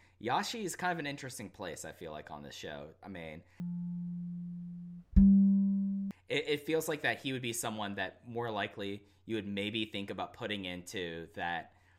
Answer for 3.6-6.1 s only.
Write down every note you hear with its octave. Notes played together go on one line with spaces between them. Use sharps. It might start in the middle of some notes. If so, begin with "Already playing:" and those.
Already playing: F3
G3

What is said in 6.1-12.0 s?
it, it feels like that he would be someone that more likely you would maybe think about putting into that